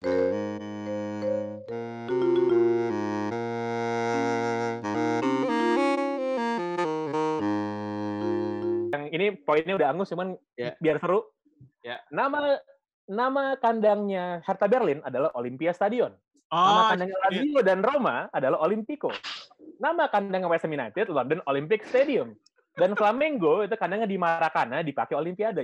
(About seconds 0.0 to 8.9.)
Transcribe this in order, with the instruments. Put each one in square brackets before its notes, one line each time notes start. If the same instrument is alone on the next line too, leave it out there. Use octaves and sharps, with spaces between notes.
[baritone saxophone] F#2 [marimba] C5
[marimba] A#4
C5
[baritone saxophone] G#2
G#2
[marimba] C5
C5
C#5
[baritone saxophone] A#2 [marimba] A#4
[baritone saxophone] C3 [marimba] F#4
[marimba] F4
F#4
[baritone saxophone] A#2 [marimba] F4
[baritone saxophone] G#2
A#2
[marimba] C#4
[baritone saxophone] G#2
[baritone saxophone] A#2 [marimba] D#4
[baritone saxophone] C3 [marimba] C#4
[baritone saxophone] C4
[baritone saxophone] A#3 [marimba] D#4
[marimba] F4
D#4
[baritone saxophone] C#4
C#4
C4
A#3
F3
F3
D#3
C#3
D#3
[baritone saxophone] G#2 [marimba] D#4
[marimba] F4
F4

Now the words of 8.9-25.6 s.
Yang ini poinnya udah angus, cuman Ya. biar seru. Ya. Nama nama kandangnya Hertha Berlin adalah Olympia Stadion. Nama Oh, kandangnya Lazio dan Roma adalah Olimpico. Nama kandangnya West Ham United London Olympic Stadium. Dan Flamengo itu kandangnya di Maracana dipakai Olimpiade.